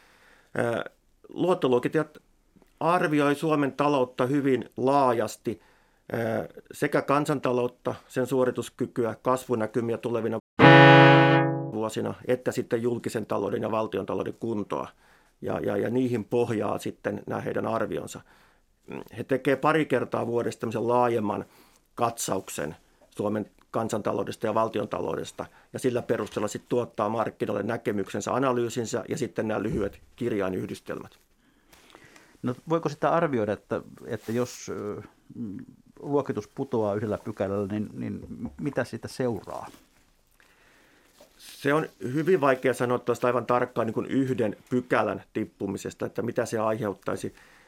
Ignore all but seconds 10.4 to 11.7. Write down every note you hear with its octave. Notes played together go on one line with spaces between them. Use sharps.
C#3 E3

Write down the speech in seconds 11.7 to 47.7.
vuosina, että sitten julkisen talouden ja valtion talouden kuntoa. Ja, ja, ja niihin pohjaa sitten nämä heidän arvionsa. He tekevät pari kertaa vuodesta tämmöisen laajemman katsauksen Suomen kansantaloudesta ja valtiontaloudesta, ja sillä perusteella sitten tuottaa markkinoille näkemyksensä, analyysinsä ja sitten nämä lyhyet kirjainyhdistelmät. No voiko sitä arvioida, että, että jos luokitus putoaa yhdellä pykälällä, niin, niin mitä siitä seuraa? Se on hyvin vaikea sanoa tuosta aivan tarkkaan niin kuin yhden pykälän tippumisesta, että mitä se aiheuttaisi.